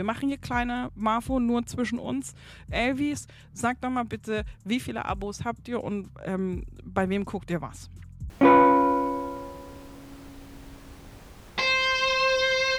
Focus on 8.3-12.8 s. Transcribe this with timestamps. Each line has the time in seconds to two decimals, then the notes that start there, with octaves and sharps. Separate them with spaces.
8.41 C#4 F4 B4
11.59 C5